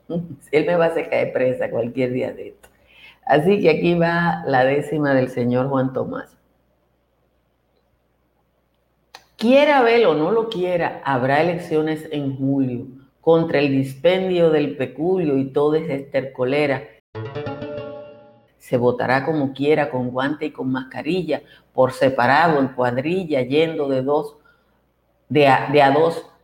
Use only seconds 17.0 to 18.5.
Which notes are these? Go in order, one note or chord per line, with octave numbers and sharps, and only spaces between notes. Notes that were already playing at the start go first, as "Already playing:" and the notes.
A2
C#3
D3
C#4
D4
C#4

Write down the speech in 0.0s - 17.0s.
Él me va a hacer caer presa cualquier día de esto. Así que aquí va la décima del señor Juan Tomás. Quiera verlo o no lo quiera, habrá elecciones en julio. Contra el dispendio del peculio y toda esa estercolera,